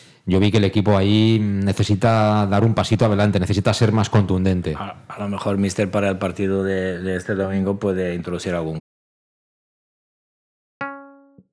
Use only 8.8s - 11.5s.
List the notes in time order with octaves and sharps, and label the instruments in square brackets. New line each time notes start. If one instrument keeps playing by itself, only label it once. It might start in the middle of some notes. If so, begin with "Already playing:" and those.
[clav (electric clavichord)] C#4